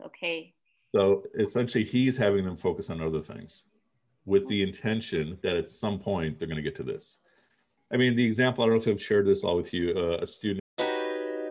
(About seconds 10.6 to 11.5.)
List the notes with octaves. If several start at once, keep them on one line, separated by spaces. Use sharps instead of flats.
D#4 F#4 G4 B4 C#5 D#5